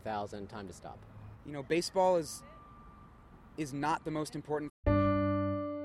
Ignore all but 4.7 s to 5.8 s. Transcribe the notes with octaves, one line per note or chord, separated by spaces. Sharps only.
G2 D4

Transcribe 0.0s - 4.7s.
thousand, time to stop? You know, baseball is is not the most important